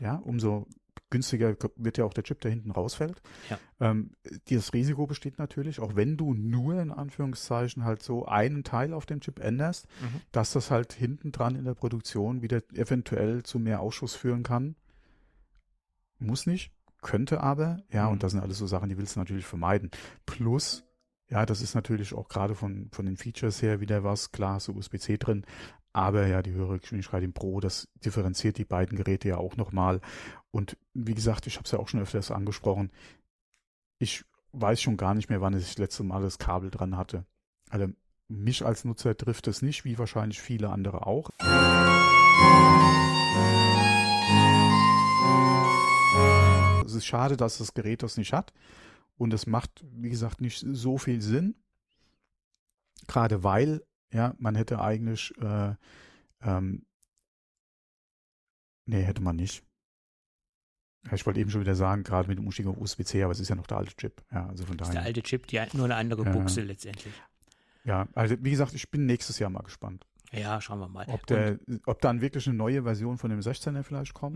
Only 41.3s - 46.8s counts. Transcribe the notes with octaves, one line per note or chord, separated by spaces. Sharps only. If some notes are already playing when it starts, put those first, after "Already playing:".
F2 C#3 F3 C4 F6
C#6
F2 D#3 F#3 C4 C6
A#5
G#2 F#3 A#3
G#5
G#2 D#3 G#3 C4 A#5
C6
C3 F#3 C4
C#6
F#2 C#3 G#3